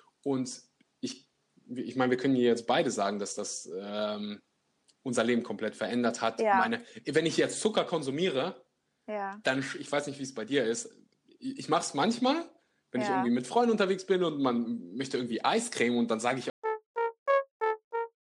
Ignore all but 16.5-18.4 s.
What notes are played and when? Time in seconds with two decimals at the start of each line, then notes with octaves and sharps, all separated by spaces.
16.64 A4
16.96 A#4
17.28 C#5
17.61 A4
17.93 A#4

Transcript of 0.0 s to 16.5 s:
Und ich meine, wir können hier jetzt beide sagen, dass das ähm, unser Leben komplett verändert hat. Ja. Meine, wenn ich jetzt Zucker konsumiere, ja. dann, ich weiß nicht, wie es bei dir ist, ich mache es manchmal, wenn ja. ich irgendwie mit Freunden unterwegs bin und man möchte irgendwie Eiscreme und dann sage ich